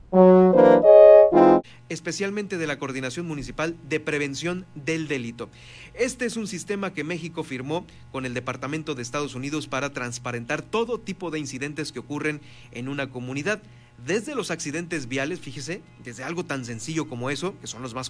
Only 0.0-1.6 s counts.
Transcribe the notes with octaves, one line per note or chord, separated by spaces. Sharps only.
F#3
E3 F#3 A#3 D4 B4 C5
G#4 C#5 D#5
E3 G#3 C4 D#4 F4